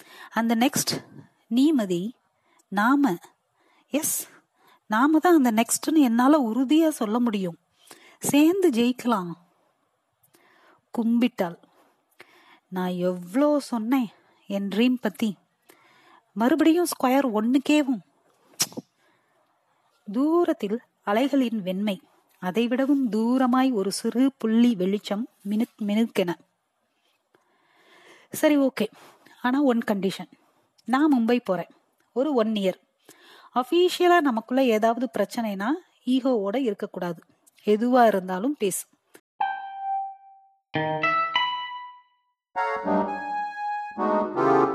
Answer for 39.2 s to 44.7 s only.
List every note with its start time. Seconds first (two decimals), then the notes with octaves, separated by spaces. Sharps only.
39.40 G5
40.75 D#3
41.03 E5
41.36 B5
42.56 A4 C#5 F5 F#5 A#5
42.85 G2 F#3 G3 A3 D4 D#4
43.07 G#5
43.98 G#3 A3 B3 D4 D#4 F#4
44.35 C#3 E3 B3 F4 G4 A4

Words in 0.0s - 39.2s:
அந்த நெக்ஸ்ட் நீமதி நாம. எஸ் நாம தான் அந்த நெக்ஸ்ட்னு என்னால உறுதியா சொல்ல முடியும். சேர்ந்து ஜெயிக்கலாம். கும்பிட்டாள். நான் எவ்வளோ சொன்னேன் என் ட்ரீம் பத்தி. மறுபடியும் ஸ்கொயர் ஒன்னுக்கேவும் தூரத்தில் அலைகளின் வெண்மை அதைவிடவும் தூரமாய் ஒரு சிறு புள்ளி வெளிச்சம் மினுக் மினுக்கென. சரி ஓகே. ஆனா ஒன் கண்டிஷன் நான் மும்பை போறேன். ஒரு ஒன் இயர் அஃபீஷியலா நமக்குள்ள ஏதாவது பிரச்சனைனா ஈகோவோட இருக்கக்கூடாது. எதுவா இருந்தாலும் பேசு.